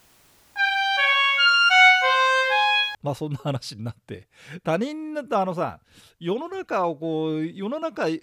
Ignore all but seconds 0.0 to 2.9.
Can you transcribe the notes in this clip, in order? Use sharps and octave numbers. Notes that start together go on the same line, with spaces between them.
G5
C#5
F6
F#5
C5
G#5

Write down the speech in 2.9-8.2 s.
まあそんな話になって。他人だとあのさ、世の中をこう、世の中、